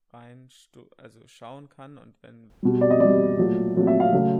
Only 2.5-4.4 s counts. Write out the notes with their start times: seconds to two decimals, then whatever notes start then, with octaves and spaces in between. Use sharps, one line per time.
2.63 B2 G3
2.81 D5
2.90 D#5
3.00 B2 G3 D5
3.37 A#2 F#3 A3
3.75 A#2 F#3 A3
3.87 E5
4.00 F5
4.13 C#3 F#3 A3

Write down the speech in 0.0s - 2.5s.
rein, also schauen kann und wenn,